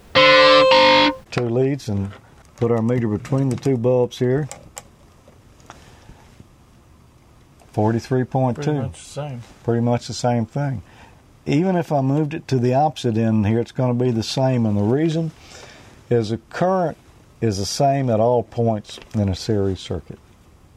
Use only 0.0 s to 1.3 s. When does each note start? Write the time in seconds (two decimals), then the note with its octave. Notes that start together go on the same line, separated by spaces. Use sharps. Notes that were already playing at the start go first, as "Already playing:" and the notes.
0.17 D3 C5
0.72 D4 A#5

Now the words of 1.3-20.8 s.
two leads and put our meter between the two bulbs here. Forty-three point two. Pretty much the same. pretty much the same thing. Even if I moved it to the opposite end here, it's going to be the same. And the reason is the current is the same at all points in a series circuit.